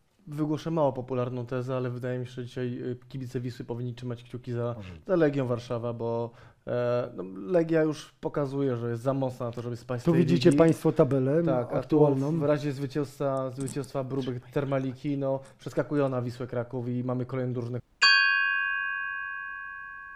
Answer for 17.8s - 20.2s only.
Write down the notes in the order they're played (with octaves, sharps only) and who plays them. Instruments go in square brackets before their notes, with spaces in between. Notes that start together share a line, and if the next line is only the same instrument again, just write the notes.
[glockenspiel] C#6 G6 G#6 D#7 F7